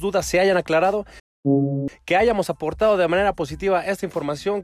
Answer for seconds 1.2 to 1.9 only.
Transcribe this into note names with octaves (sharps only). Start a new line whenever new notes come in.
C#3